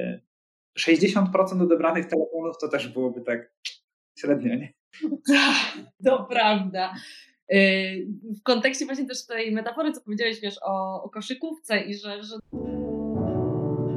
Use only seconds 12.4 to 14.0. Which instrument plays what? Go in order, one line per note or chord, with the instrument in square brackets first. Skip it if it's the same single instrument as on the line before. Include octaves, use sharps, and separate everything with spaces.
[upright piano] D2 D3 A3 [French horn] B3
[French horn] A3
[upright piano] B1 A2 E3 D4 F#4 [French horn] F#3
[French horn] D3
[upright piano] B2 F#3 A3 D4